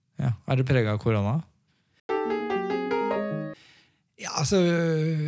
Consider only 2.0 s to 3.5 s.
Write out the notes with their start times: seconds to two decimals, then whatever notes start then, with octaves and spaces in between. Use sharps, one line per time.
2.09 D#4 G4 A4
2.25 A#3
2.30 G#4
2.40 A#3
2.50 G4
2.55 F#3
2.70 C4 G#4
2.86 C4
2.91 G#4 A#4
3.01 G#3
3.11 G#3 C#5 D#5
3.31 D#3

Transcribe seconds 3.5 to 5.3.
Ja, altså